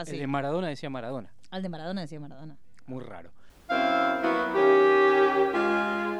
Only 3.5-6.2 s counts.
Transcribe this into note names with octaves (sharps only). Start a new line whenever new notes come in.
F#2 C4 E4 F5
F#3 A#3 B3 E4 F#4
D#3 C#4 G4
G#3 F4